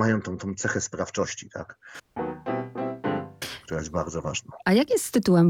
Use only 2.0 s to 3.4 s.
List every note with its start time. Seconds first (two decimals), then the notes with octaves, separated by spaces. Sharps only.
2.16 D#2 D#3 F#3 B3
2.46 B2 G3 C4 E4
2.75 B2 G3 C4 E4
3.04 G2 D3 F3 G#3 C4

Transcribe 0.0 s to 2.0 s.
mają tą, tą cechę sprawczości, tak,